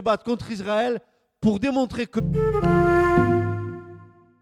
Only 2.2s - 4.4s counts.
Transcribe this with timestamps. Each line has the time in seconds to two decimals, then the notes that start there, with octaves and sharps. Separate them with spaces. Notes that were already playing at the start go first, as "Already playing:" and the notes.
Already playing: E1 D3 F3
2.34 A4
2.52 G#4
2.61 E1 D2 D3 F3 F4
3.17 G#2 E3 B3 D4